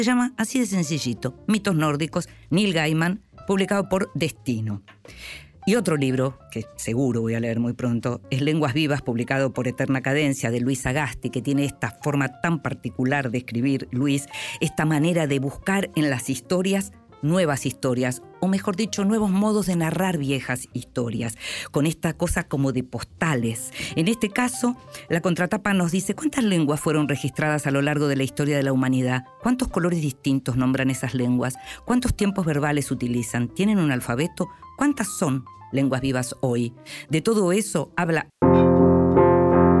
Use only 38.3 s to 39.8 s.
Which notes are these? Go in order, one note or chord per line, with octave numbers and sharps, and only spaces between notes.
F2 C3 F3
F2 C3 F3
F2 C3 F3
F2 C3 F3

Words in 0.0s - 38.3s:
llama así de sencillito, Mitos nórdicos, Neil Gaiman, publicado por Destino. Y otro libro, que seguro voy a leer muy pronto, es Lenguas Vivas, publicado por Eterna Cadencia, de Luis Agasti, que tiene esta forma tan particular de escribir, Luis, esta manera de buscar en las historias nuevas historias, o mejor dicho, nuevos modos de narrar viejas historias, con esta cosa como de postales. En este caso, la contratapa nos dice cuántas lenguas fueron registradas a lo largo de la historia de la humanidad, cuántos colores distintos nombran esas lenguas, cuántos tiempos verbales utilizan, tienen un alfabeto, cuántas son lenguas vivas hoy. De todo eso habla